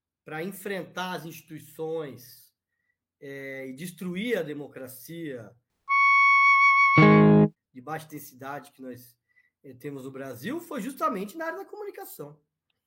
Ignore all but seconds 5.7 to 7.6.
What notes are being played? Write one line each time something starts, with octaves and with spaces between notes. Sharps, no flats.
C#6
D#3 G#3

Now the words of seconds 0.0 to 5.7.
para enfrentar as instituições é, e destruir a democracia